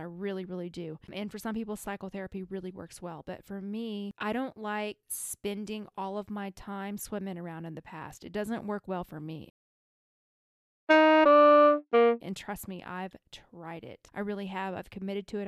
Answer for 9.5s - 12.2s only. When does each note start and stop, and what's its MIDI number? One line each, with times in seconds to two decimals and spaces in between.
10.90 11.22 63
11.26 11.73 62
11.94 12.11 58